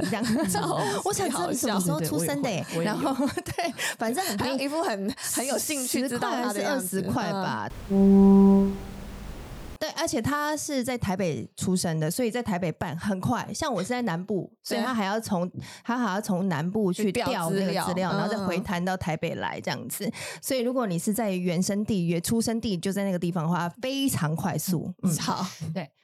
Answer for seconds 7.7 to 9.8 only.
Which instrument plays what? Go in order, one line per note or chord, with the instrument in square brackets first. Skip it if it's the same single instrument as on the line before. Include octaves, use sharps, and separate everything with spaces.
[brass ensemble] G3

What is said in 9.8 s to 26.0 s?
对，而且他是在台北出生的，所以在台北办很快。像我是在南部，所以他还要从他还要从南部去调那个资料，然后再回弹到台北来这样子。所以如果你是在原生地、原出生地就在那个地方的话，非常快速。嗯，好，对。